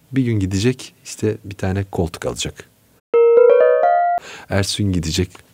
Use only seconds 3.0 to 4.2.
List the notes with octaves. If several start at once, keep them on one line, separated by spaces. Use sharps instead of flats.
A#4
B4
C#5
D#5
F5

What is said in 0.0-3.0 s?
Bir gün gidecek işte bir tane koltuk alacak.